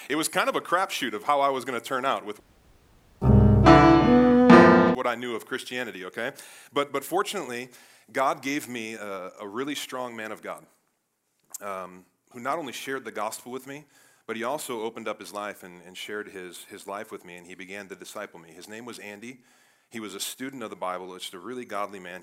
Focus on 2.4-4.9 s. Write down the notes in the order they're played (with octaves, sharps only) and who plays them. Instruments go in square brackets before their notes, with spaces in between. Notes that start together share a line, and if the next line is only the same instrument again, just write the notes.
[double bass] C2 G#2
[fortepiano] D3 E3 [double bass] E4
[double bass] B3
[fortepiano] F#2 A2 F3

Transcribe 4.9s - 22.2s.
what I knew of Christianity, okay? But, but fortunately, God gave me a, a really strong man of God um, who not only shared the gospel with me, but he also opened up his life and, and shared his, his life with me, and he began to disciple me. His name was Andy. He was a student of the Bible, just a really godly man.